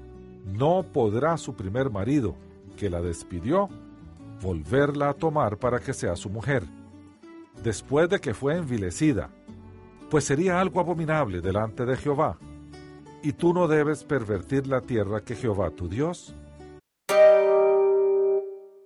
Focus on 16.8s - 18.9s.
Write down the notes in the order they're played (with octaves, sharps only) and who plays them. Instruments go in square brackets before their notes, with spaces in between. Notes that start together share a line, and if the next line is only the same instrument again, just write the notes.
[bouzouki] G3 D#4 G4 D#5